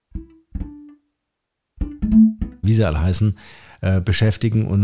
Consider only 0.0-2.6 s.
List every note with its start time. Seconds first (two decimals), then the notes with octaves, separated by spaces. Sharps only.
0.15 E4
0.55 C#4
0.60 D4
1.81 D4
2.02 G#3
2.12 A3
2.42 B3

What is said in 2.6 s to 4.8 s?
wie sie alle heißen, äh, beschäftigen und